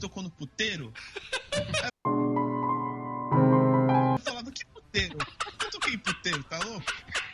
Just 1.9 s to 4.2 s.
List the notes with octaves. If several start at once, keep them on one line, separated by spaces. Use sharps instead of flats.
B2 G#3 D4 C6
B5
B5
C6
C3 D#3 G#3 C4 B5
C6
B5
G5
G#5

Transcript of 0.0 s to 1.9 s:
tocou no puteiro. Aí